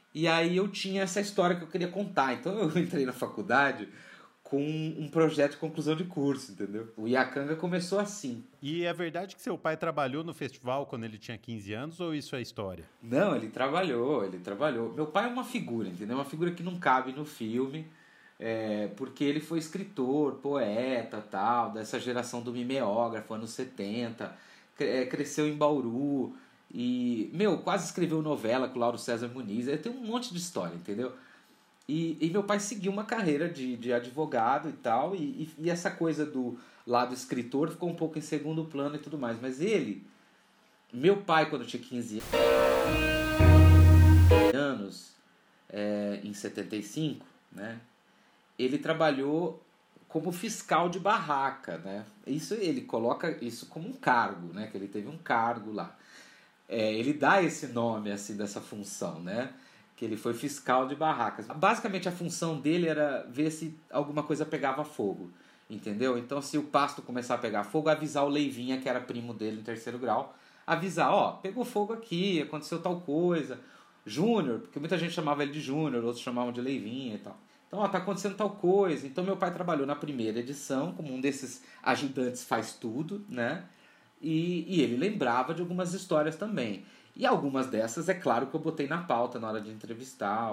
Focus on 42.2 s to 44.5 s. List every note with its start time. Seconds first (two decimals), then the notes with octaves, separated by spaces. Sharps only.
42.33 C4 E4 A#4 D5 E5
42.88 A#1 D#4
43.39 F2 B2 D#3
44.31 A#3 D#4 G#4 B4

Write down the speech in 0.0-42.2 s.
E aí eu tinha essa história que eu queria contar. Então eu entrei na faculdade com um projeto de conclusão de curso, entendeu? O Iacanga começou assim. E é verdade que seu pai trabalhou no festival quando ele tinha 15 anos ou isso é história? Não, ele trabalhou, ele trabalhou. Meu pai é uma figura, entendeu? Uma figura que não cabe no filme, é, porque ele foi escritor, poeta, tal, dessa geração do mimeógrafo, anos 70, é, cresceu em Bauru, e, meu, quase escreveu novela com o Lauro César Muniz. Ele tem um monte de história, entendeu? E, e meu pai seguiu uma carreira de, de advogado e tal. E, e, essa coisa do lado escritor ficou um pouco em segundo plano e tudo mais. Mas ele, meu pai, quando tinha 15